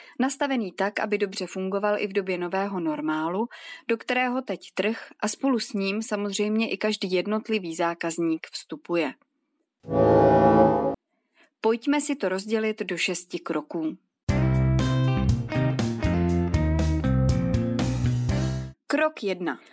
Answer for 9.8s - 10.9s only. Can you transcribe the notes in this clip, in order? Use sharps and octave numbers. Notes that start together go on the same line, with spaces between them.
D#2 A2 C#3 E3